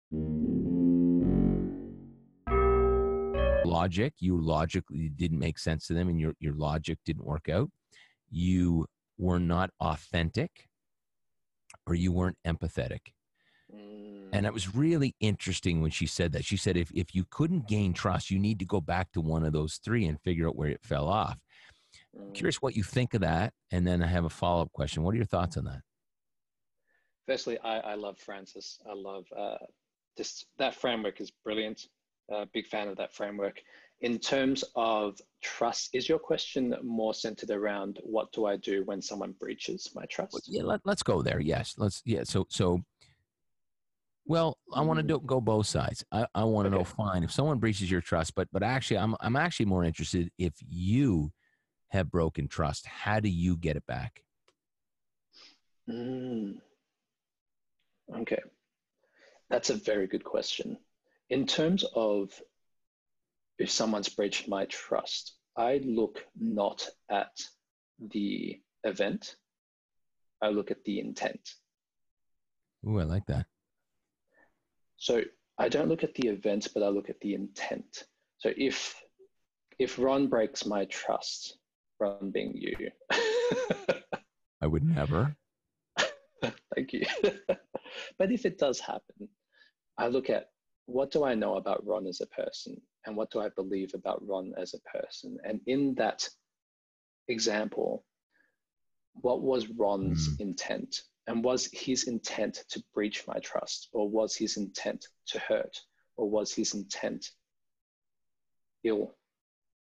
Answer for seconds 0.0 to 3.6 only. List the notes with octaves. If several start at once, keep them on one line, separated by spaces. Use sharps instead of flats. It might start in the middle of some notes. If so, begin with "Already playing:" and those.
D#2
D1
F2
F#1
B1 A#3 G4
B1 C#5 D5